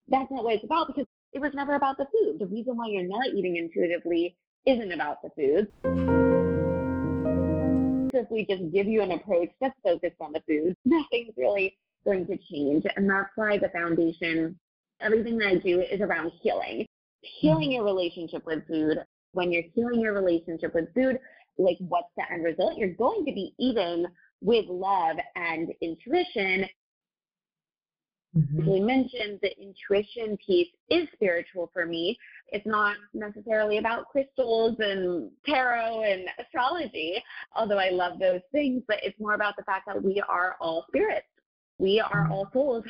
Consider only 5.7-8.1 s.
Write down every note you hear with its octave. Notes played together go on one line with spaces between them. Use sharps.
F2 C5
C3 D#3 A#4
F2 C5
C3 D#3
F2
C3 D#3
F2 D#5
C5
C3 D#3 D#4
C4